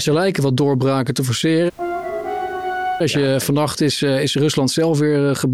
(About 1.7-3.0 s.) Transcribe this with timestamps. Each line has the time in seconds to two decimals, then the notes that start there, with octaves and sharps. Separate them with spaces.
1.79 F4 F5
1.94 F#4
2.02 E5
2.09 G#4
2.24 G4 F#5
2.40 F#4
2.54 F#4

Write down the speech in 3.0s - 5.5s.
Als je, vannacht is, uh, is Rusland zelf weer uh,